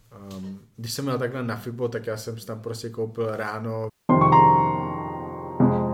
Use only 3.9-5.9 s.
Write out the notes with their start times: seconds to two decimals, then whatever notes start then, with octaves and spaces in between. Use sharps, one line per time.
4.09 F2 C3 D#3 G3 C6
4.21 C#6
4.32 A#5 C6
5.60 F2 C3 F3 G#3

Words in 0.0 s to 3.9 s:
um, když jsem měl takhle na FIBO, tak já jsem si tam prostě koupil ráno